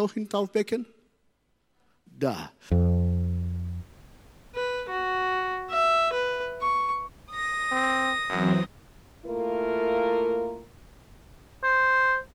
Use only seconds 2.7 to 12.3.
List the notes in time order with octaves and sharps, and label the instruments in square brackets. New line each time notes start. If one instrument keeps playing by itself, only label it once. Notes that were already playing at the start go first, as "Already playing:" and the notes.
[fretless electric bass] F2
[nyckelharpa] B4
F#4
E5
B4
C#6
[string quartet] D#6 A#6
[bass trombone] C4
[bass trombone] F#2 [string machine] E3 F#3 C4
[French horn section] A3 A#3 E4 F4 A#4
[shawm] C5